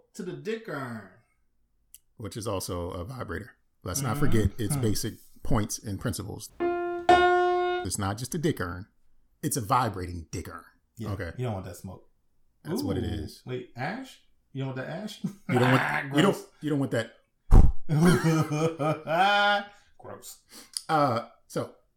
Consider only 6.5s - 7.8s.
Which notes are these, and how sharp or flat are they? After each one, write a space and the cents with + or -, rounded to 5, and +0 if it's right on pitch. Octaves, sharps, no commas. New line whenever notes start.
F4 +0
F4 +40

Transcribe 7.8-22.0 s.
It's not just a dick urn; it's a vibrating dick urn. Yeah, Okay. You don't want that smoke. That's what it is. Wait, ash? You don't want that ash? You don't want you don't you don't want that. Gross. Uh, so